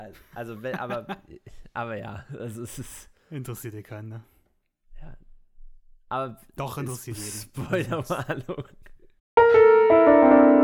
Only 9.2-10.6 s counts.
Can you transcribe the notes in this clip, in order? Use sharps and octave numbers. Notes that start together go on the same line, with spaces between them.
A#4
A4
E4
D4
C4
D4